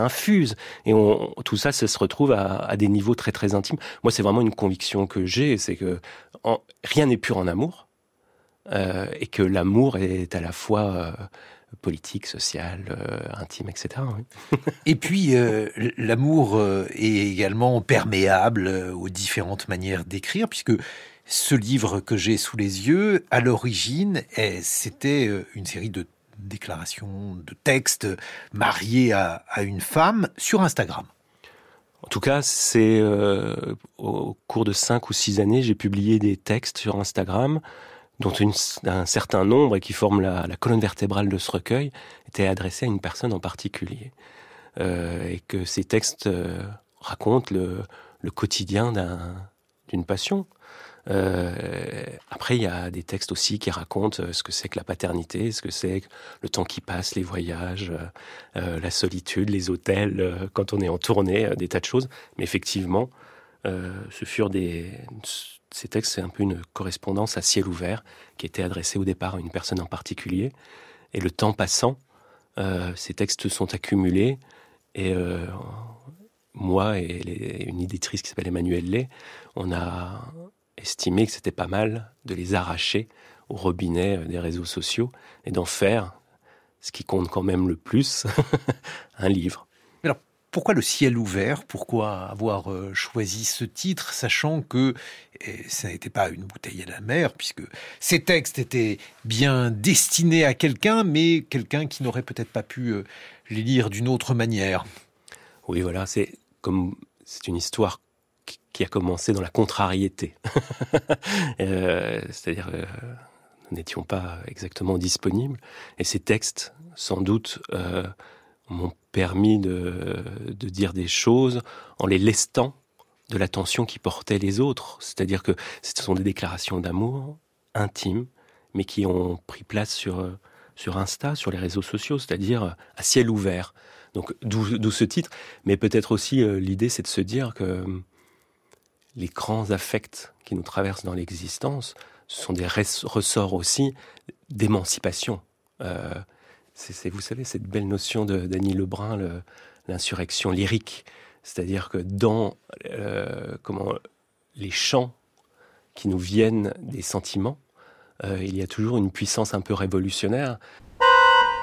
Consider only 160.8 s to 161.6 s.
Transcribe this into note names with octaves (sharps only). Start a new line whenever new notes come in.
B4 C5 A#5 B5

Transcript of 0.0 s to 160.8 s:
infuse, et on, tout ça, se retrouve à, à des niveaux très très intimes. Moi, c'est vraiment une conviction que j'ai, c'est que en, rien n'est pur en amour, euh, et que l'amour est à la fois euh, politique, social, euh, intime, etc. Et puis, euh, l'amour euh, est également perméable aux différentes manières d'écrire, puisque ce livre que j'ai sous les yeux, à l'origine, c'était une série de déclarations, de textes mariés à, à une femme sur Instagram. En tout cas, c'est euh, au cours de cinq ou six années, j'ai publié des textes sur Instagram dont une, un certain nombre et qui forment la, la, colonne vertébrale de ce recueil, étaient adressés à une personne en particulier. Euh, et que ces textes euh, racontent le, le quotidien d'une passion. Euh, après, il y a des textes aussi qui racontent ce que c'est que la paternité, ce que c'est le temps qui passe, les voyages, euh, la solitude, les hôtels, euh, quand on est en tournée, des tas de choses. Mais effectivement, ce furent des ces textes, c'est un peu une correspondance à ciel ouvert qui était adressée au départ à une personne en particulier. Et le temps passant, euh, ces textes sont accumulés et euh, moi et une éditrice qui s'appelle Emmanuelle Lay, on a estimé que c'était pas mal de les arracher au robinet des réseaux sociaux et d'en faire ce qui compte quand même le plus, un livre. Pourquoi le ciel ouvert? Pourquoi avoir euh, choisi ce titre, sachant que ça n'était pas une bouteille à la mer, puisque ces textes étaient bien destinés à quelqu'un, mais quelqu'un qui n'aurait peut-être pas pu euh, les lire d'une autre manière? Oui, voilà, c'est comme c'est une histoire qui a commencé dans la contrariété. euh, C'est-à-dire, nous n'étions pas exactement disponibles. Et ces textes, sans doute, m'ont permis de, de, dire des choses en les lestant de l'attention qui portaient les autres. C'est-à-dire que ce sont des déclarations d'amour intimes, mais qui ont pris place sur, sur Insta, sur les réseaux sociaux, c'est-à-dire à ciel ouvert. Donc d'où ce titre, mais peut-être aussi euh, l'idée c'est de se dire que les grands affects qui nous traversent dans l'existence, ce sont des ressorts aussi d'émancipation. Euh, c'est, vous savez, cette belle notion de Dany Lebrun, l'insurrection lyrique. C'est-à-dire que dans euh, comment, les chants qui nous viennent des sentiments, euh, il y a toujours une puissance un peu révolutionnaire